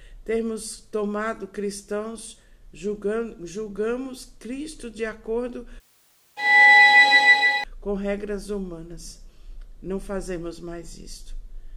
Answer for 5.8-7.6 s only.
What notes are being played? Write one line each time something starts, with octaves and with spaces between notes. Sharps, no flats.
G#5 B6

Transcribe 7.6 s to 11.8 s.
com regras humanas. Não fazemos mais isto.